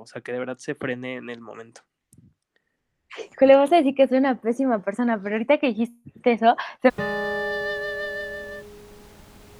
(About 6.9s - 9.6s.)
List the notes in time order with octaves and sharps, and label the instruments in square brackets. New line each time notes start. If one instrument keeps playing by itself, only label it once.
[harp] G#3 [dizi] D5